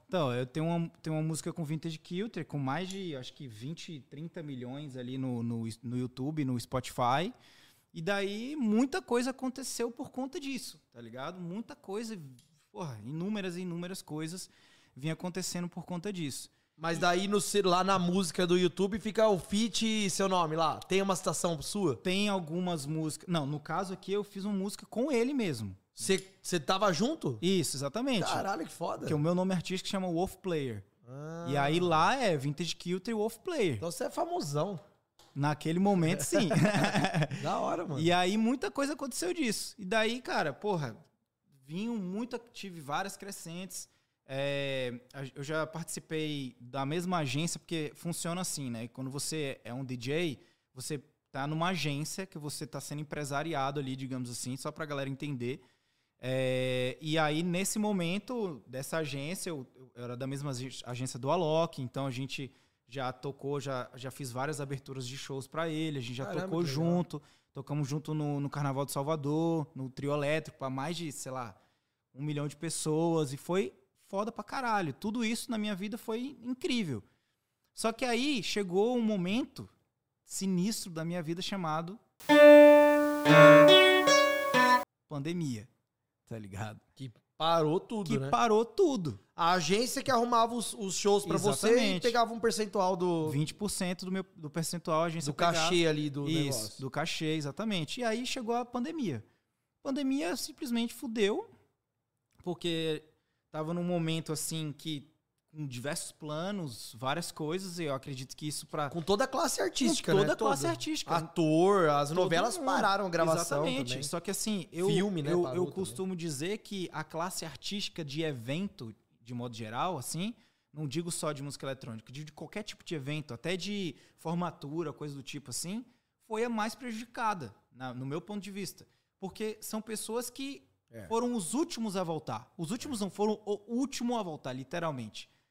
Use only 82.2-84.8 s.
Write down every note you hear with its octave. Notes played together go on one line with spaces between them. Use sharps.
D4
D3 D#3
F#4
C#5
B3